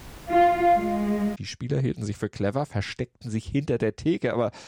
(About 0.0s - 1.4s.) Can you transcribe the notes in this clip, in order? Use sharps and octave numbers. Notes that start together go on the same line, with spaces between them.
F4
G#3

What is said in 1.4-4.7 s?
Die Spieler hielten sich für clever, versteckten sich hinter der Theke, aber